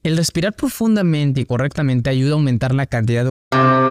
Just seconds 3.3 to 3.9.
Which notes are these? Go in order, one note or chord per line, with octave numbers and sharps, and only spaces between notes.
C3